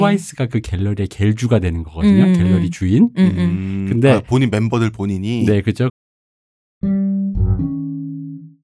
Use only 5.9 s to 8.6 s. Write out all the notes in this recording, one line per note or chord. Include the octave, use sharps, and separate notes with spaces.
G3
G#1 F#2
D#3 C#4